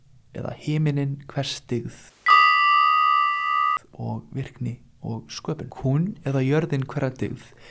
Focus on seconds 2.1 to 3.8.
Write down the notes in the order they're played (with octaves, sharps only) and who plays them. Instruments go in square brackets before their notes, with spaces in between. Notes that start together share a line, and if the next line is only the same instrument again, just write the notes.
[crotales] D6 D#6 B6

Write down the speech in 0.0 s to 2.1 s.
eða heiminin hvers digð